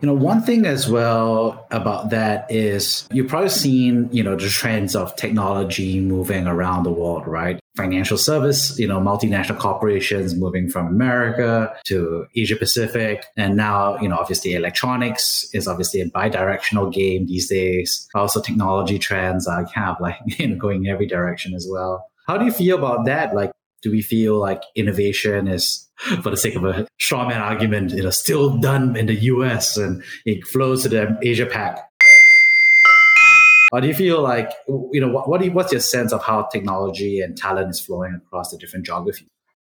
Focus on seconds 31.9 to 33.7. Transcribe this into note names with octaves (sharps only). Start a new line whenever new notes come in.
C7
E6
D#7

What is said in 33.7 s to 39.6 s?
Or do you feel like, you know, what, what you, what's your sense of how technology and talent is flowing across the different geographies?